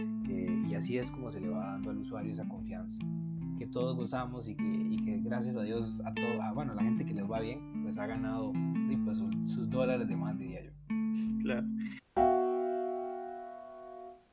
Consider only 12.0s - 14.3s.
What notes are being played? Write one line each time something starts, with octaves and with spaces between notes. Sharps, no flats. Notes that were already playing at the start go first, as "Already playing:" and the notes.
B3 F#4 E5 F5 G5